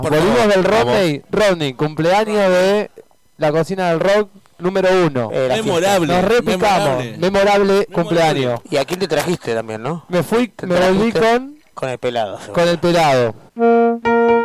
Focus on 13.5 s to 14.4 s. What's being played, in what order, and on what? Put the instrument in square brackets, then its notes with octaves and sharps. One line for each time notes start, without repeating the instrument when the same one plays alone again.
[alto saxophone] A#3
[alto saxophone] A#3 [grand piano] A#4
[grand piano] A#4